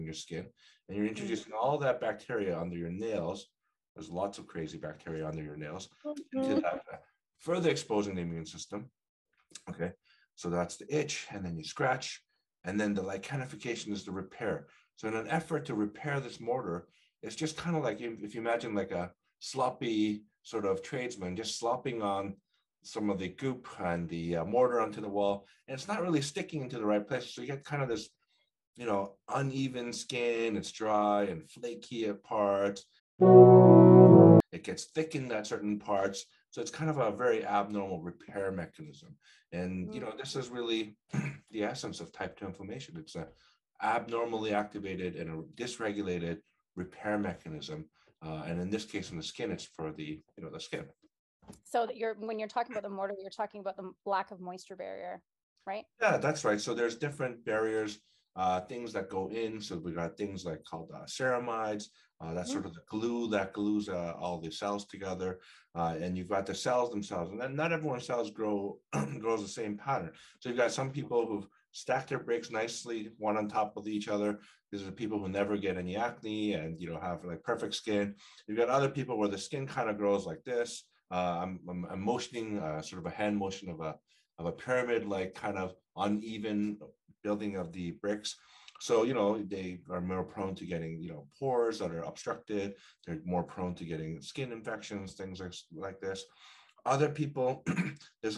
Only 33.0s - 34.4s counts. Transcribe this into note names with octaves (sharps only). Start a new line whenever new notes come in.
B2 F#3 F#4
E4
A2 E3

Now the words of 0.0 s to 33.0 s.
your skin and you're introducing all that bacteria under your nails. There's lots of crazy bacteria under your nails, mm-hmm. that, further exposing the immune system. Okay, so that's the itch. And then you scratch. and then the lichenification is the repair. So in an effort to repair this mortar, it's just kind of like if you imagine like a sloppy sort of tradesman just slopping on some of the goop and the uh, mortar onto the wall, and it's not really sticking into the right place. So you get kind of this, you know, uneven skin. It's dry and flaky at parts.